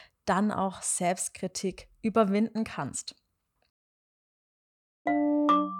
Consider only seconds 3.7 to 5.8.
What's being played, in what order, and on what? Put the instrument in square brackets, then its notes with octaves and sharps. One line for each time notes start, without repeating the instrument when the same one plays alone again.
[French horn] D4 [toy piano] F5
[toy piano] D6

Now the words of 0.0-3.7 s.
dann auch Selbstkritik überwinden kannst.